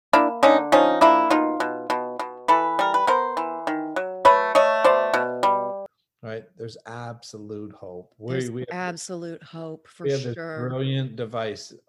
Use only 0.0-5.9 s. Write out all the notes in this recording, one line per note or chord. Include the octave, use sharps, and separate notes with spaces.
A#3 D4 E4
D3 C#4 D#4
F3 C#4 D#4
A#3 D4 E4
B2 D#4 F4
B2
B2
B2
E3 A4 B4
G3 A#4
B4
B3 A#4 C5
E3
D#3
F#3
A3 B4 C#5
A3 C#5 D#5
B2 C5 D5
B2
G3